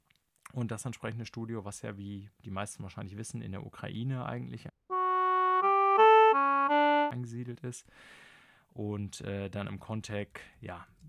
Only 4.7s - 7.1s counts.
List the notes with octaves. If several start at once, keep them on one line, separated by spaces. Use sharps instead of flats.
F#4
G4
A4
C#4
D4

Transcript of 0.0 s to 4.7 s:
Und das entsprechende Studio, was ja, wie die meisten wahrscheinlich wissen, in der Ukraine eigentlich